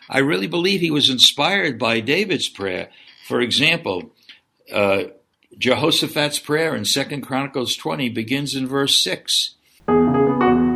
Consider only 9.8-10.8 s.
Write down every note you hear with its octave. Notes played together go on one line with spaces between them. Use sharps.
E2 G#4
C#3
G#4
B3
F#4
E2